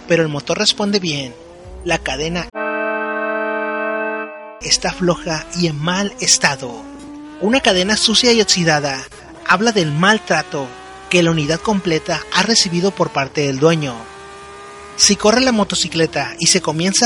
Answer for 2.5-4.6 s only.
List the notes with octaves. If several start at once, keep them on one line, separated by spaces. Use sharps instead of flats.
A3 D#4 E5 G5